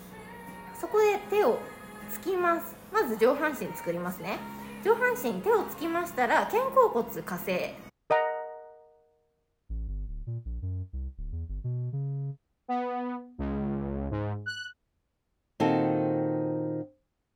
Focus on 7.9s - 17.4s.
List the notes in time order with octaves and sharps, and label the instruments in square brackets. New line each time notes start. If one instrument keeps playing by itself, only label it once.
[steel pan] A#4 D#5 F#5 A#5
[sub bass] A1
G1
D1
A#2
A#1
F#2
C2
D1
E2
G1
B2
C#3
[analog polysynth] B3
C#2
G#2
F#6
[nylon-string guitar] A#2 D#3 C4 F#4 A4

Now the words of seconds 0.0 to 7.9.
そこで手をつきます。まず上半身作りますね。上半身手をつきましたら肩甲骨火星